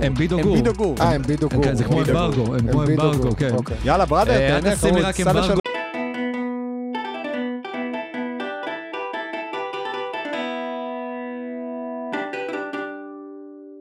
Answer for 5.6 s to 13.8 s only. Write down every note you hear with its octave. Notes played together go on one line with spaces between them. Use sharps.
B4
E4 A4
B3 E4
B3
B3
A4
G4
E4
D4
B3
G4
B3 E4
E4 A4
B3 E4
D4 G4
B4
E4 A4
G4 B4
E4 A4
E4 A4
G4 B4
G4 B4
A4
G4 B4
E4 A4
D4
B3 E4
D4 G4
G4 B4
E4
D4 G4
D4 G4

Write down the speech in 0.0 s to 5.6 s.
אמבידו גור. אה, אמבידו גור. זה כמו אמברגו. הם כמו אמברגו, כן. אוקיי. יאללה, בראדר, אה, אל תהנה חרוץ, רק סע לשלום.